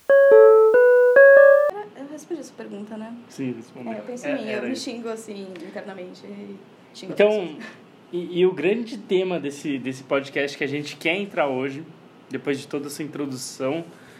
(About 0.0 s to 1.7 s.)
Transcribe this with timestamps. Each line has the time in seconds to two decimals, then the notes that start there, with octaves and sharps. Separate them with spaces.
0.10 C#5
0.31 A4
0.74 B4
1.16 C#5
1.37 D5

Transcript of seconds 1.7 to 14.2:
era. Eu respondi essa pergunta, né? Sim, momento. É, eu penso em mim, eu me xingo assim internamente. Xingo Então, e, e o grande tema desse, desse podcast que a gente quer entrar hoje, depois de toda essa introdução